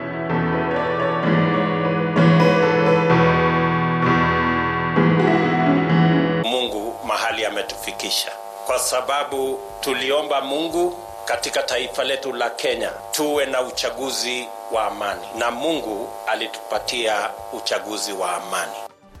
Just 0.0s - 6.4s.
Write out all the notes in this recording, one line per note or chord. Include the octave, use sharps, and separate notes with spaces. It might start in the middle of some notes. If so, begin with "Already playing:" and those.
Already playing: E2 B2 B3 C#4 E4
E2 B2 A4
B4
C#5
D5
C#5
G#2 E3 D5
C#5
B4
G#2 E3 C#5
B4
A4
B4
E2 B2
E2 B2
G#2 E3 G#4
F#4
E4
F#4
B3
C#4
G#2 E3
C#4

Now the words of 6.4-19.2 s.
Mungu mahali ametufikisha, kwa sababu tuliomba Mungu katika taifa letu la Kenya tuwe na uchaguzi wa amani, na Mungu alitupatia uchaguzi wa amani.